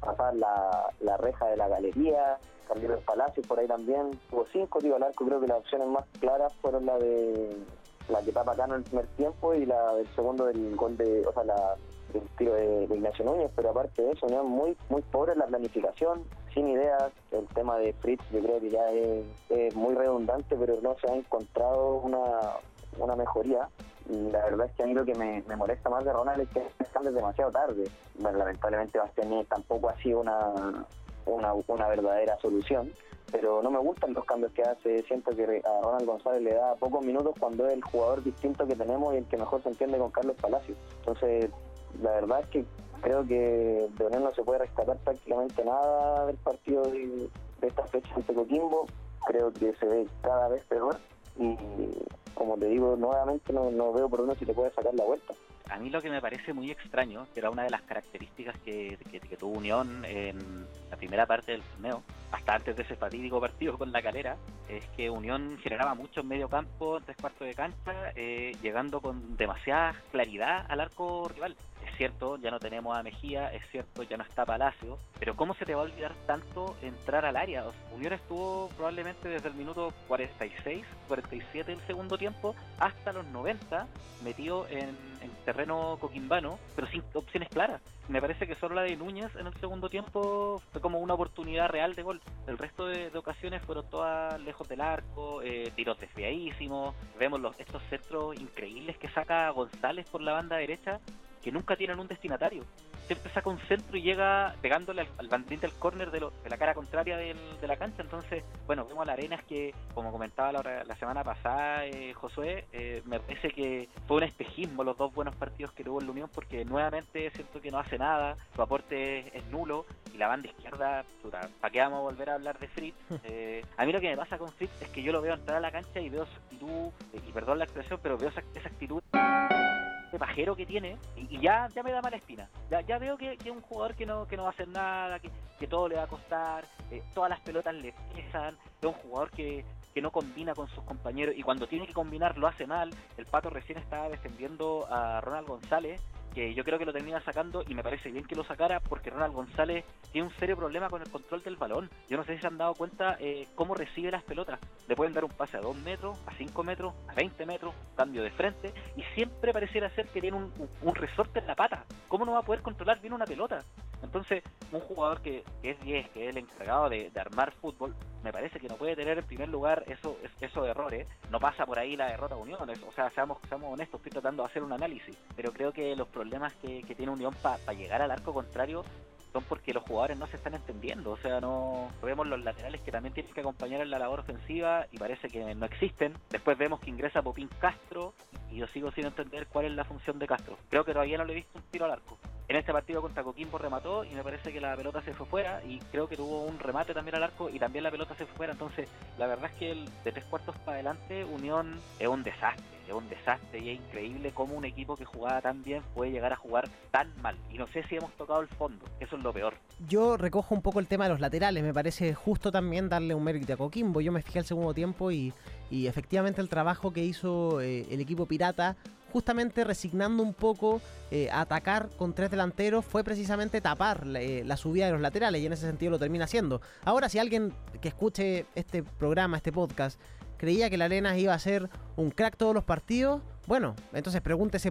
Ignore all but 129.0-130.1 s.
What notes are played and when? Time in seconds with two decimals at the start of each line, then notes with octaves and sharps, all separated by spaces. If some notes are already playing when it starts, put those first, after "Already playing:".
129.14 C#4 G5
129.50 F#5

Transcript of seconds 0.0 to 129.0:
pasar la, la reja de la galería, Carlitos Palacios por ahí también, tuvo cinco tiros al arco, creo que las opciones más claras fueron la de la que tapa Cano en el primer tiempo y la del segundo del gol de, o sea, la del tiro de, Ignacio Núñez, pero aparte de eso, muy muy pobre la planificación, sin ideas, el tema de Fritz yo creo que ya es, muy redundante, pero no se ha encontrado una, una mejoría. Y la verdad es que a mí lo que me, molesta más de Ronald es que cambios demasiado tarde. Bueno, lamentablemente Bastiani tampoco ha sido una, una, una verdadera solución, pero no me gustan los cambios que hace. Siento que a Ronald González le da pocos minutos cuando es el jugador distinto que tenemos y el que mejor se entiende con Carlos Palacios. Entonces, la verdad es que creo que de Unión no se puede rescatar prácticamente nada del partido de, esta fecha ante Coquimbo. Creo que se ve cada vez peor y como te digo nuevamente no, no veo por dónde si te puede sacar la vuelta a mí lo que me parece muy extraño, que era una de las características que, tuvo Unión en la primera parte del torneo, hasta antes de ese fatídico partido con la calera, es que Unión generaba mucho en medio campo, en tres cuartos de cancha, eh, llegando con demasiada claridad al arco rival. Es cierto, ya no tenemos a Mejía, es cierto, ya no está Palacio, pero ¿cómo se te va a olvidar tanto entrar al área? Unión estuvo probablemente desde el minuto 46, 47 del segundo tiempo hasta los 90 metido en, en terreno coquimbano, pero sin opciones claras. Me parece que solo la de Núñez en el segundo tiempo fue como una oportunidad real de gol. El resto de, ocasiones fueron todas lejos del arco, eh, tiros desviadísimos. Vemos los, estos centros increíbles que saca González por la banda derecha que nunca tienen un destinatario. Siempre saca un centro y llega pegándole al, al bandín del córner de, de, la cara contraria de la cancha. Entonces, bueno, vemos a la Arenas que, como comentaba la, semana pasada eh, Josué, eh, me parece que fue un espejismo los dos buenos partidos que tuvo en la Unión porque nuevamente siento que no hace nada, su aporte es, nulo y la banda izquierda, ¿para qué vamos a volver a hablar de Fritz? Eh, a mí lo que me pasa con Fritz es que yo lo veo entrar a la cancha y veo su actitud, y perdón la expresión, pero veo esa, actitud